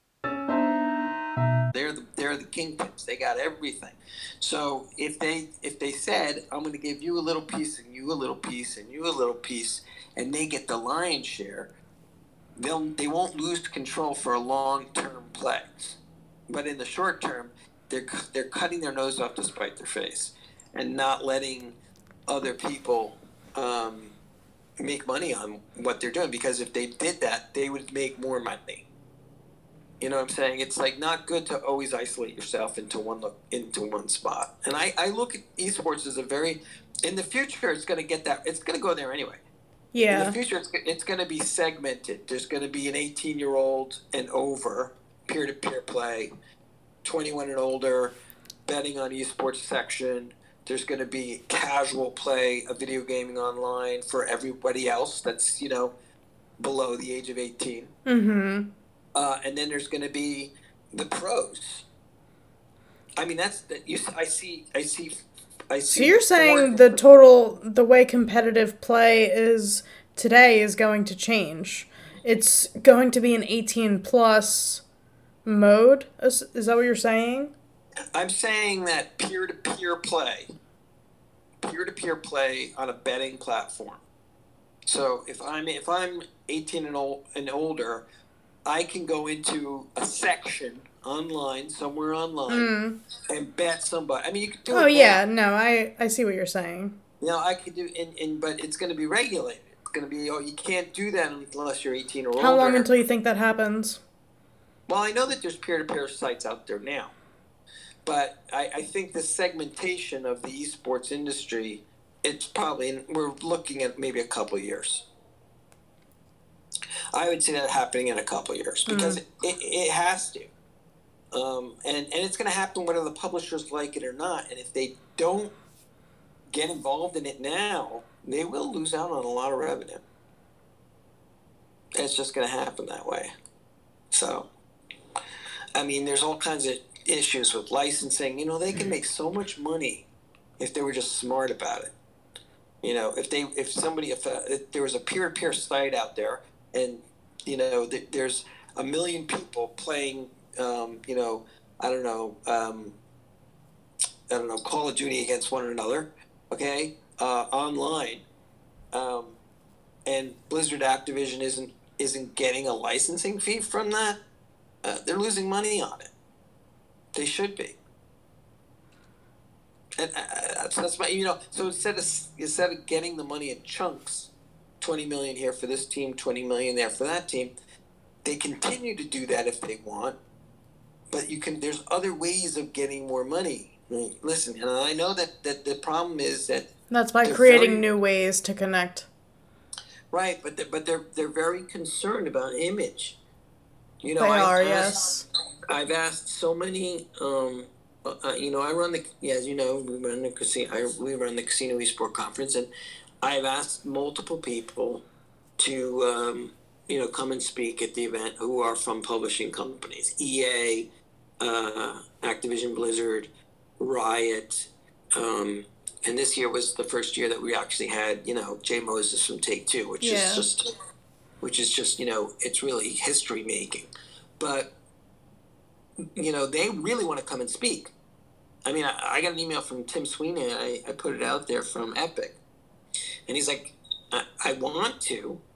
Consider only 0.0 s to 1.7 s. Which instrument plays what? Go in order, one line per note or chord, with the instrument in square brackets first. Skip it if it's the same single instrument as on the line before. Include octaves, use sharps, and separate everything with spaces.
[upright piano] C#4 E6 A6
[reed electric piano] B3 D4 [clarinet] D#4 [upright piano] C5 E5 A5
[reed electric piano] B2 [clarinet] D#4 [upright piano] E5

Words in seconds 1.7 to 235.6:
They're the they're the kingpins. They got everything. So if they if they said i'm going to give you a little piece and you a little piece and you a little piece and they get the lion's share they'll they won't lose control for a long term play. But in the short term they're they're cutting their nose off to spite their face and not letting other people um, make money on what they're doing because if they did that, they would make more money. You know what I'm saying? It's like not good to always isolate yourself into one look into one spot. And I, I look at esports as a very in the future it's going to get that it's going to go there anyway. Yeah. In the future it's it's going to be segmented. There's going to be an 18 year old and over peer to peer play, 21 and older betting on esports section there's going to be casual play of video gaming online for everybody else that's, you know, below the age of 18. Mm-hmm. Uh, and then there's going to be the pros. I mean, that's that you. I see. I see. I see. So you're saying the total, the way competitive play is today is going to change. It's going to be an 18 plus mode. Is, is that what you're saying? I'm saying that peer to peer play, peer to peer play on a betting platform. So if I'm if I'm 18 and, old, and older, I can go into a section online somewhere online mm. and bet somebody. I mean, you could do. Oh yeah, no, I I see what you're saying. You know, I could do, and, and but it's going to be regulated. It's going to be. Oh, you can't do that unless you're 18 or older. How long until you think that happens? Well, I know that there's peer to peer sites out there now. But I, I think the segmentation of the esports industry, it's probably we're looking at maybe a couple years. I would see that happening in a couple years because mm-hmm. it, it has to. Um, and, and it's going to happen whether the publishers like it or not. And if they don't get involved in it now, they will lose out on a lot of revenue. It's just going to happen that way. So, I mean, there's all kinds of issues with licensing. You know, they can make so much money if they were just smart about it. You know, if they, if somebody, if, uh, if there was a peer-to-peer site out there, and you know, th- there's a million people playing, um, you know, I don't know, um, I don't know, Call of Duty against one another, okay, uh, online, um, and Blizzard Activision isn't isn't getting a licensing fee from that. Uh, they're losing money on it. They should be. And uh, so that's my, you know, so instead of instead of getting the money in chunks, twenty million here for this team, twenty million there for that team, they continue to do that if they want. But you can. There's other ways of getting more money. Listen, and I know that that the problem is that that's by creating very, new ways to connect. Right, but they're, but they're they're very concerned about image. You know, they I've are. Asked, yes. I've asked so many um, uh, uh, you know, I run the yeah, as you know, we run the casino. I, we run the casino esport conference, and I've asked multiple people to um, you know come and speak at the event who are from publishing companies, EA, uh, Activision Blizzard, Riot, um, and this year was the first year that we actually had you know Jay Moses from Take Two, which yeah. is just which is just you know it's really history making, but you know, they really want to come and speak. I mean, I, I got an email from Tim Sweeney. I, I put it out there from Epic, and he's like, I, I want to,